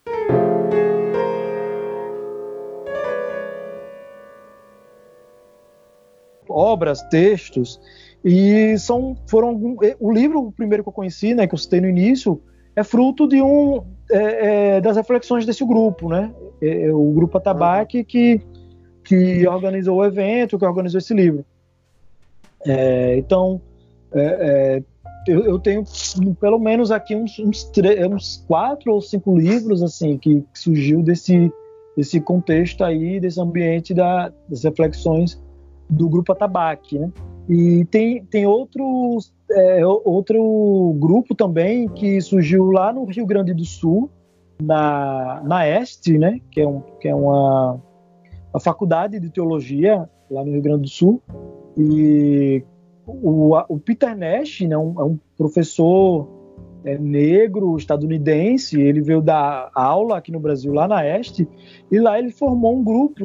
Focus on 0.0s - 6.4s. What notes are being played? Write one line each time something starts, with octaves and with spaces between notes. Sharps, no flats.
A#4
A4
G#4
C#3 F3 A3 F4 G4
F#4 G#4
A#4 C5
C#5
D5
B4 C#5
B4 C#5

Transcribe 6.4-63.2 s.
Obras, textos. E são, foram o livro, o primeiro que eu conheci, né, que eu citei no início, é fruto de um é, é, das reflexões desse grupo, né? É, é o grupo Atabaque que que organizou o evento, que organizou esse livro. É, então, é, eu, eu, tenho pelo menos aqui uns, uns, uns, quatro ou cinco livros assim que, que surgiu desse desse contexto aí, desse ambiente da, das reflexões do grupo Atabaque, né? E tem, tem outros, é, outro grupo também que surgiu lá no Rio Grande do Sul, na, na Este, né, que é, um, que é uma, uma faculdade de teologia lá no Rio Grande do Sul. E o, o Peter Nash né, um, é um professor é, negro estadunidense, ele veio dar aula aqui no Brasil, lá na Este, e lá ele formou um grupo